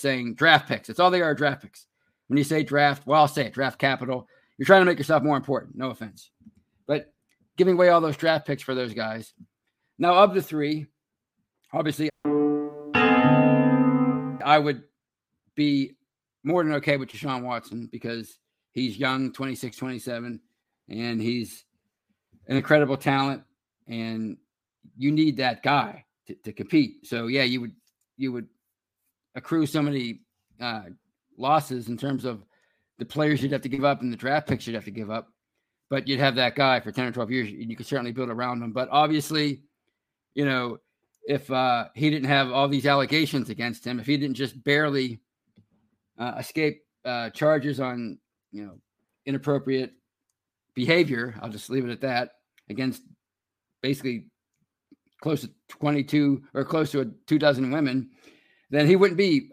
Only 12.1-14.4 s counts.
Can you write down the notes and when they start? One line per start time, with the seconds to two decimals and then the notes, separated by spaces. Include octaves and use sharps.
12.25 D3
12.95 B3 C4 A4 D#5 G#5 A5 F6 G#6
13.24 D3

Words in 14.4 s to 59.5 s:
I would be more than okay with Deshaun Watson because he's young, 26, 27, and he's an incredible talent, and you need that guy to, to compete. So yeah, you would you would accrue so many uh, losses in terms of the players you'd have to give up and the draft picks you'd have to give up. But you'd have that guy for 10 or 12 years, and you could certainly build around him. But obviously, you know, if uh, he didn't have all these allegations against him, if he didn't just barely uh, escape uh, charges on, you know, inappropriate behavior. I'll just leave it at that against basically close to 22 or close to a two dozen women, then he wouldn't be